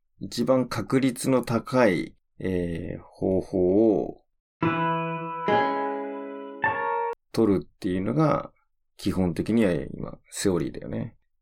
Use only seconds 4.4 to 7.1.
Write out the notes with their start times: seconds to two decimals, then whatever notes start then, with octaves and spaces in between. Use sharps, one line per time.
4.63 E3 E4 B4
5.48 G#3 C#4
6.64 A#4 C#5 A5